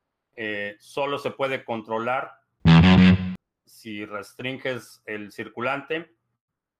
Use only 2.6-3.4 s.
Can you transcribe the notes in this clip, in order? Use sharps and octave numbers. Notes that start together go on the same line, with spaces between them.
E2
F#2
F#2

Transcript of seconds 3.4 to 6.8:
si restringes el circulante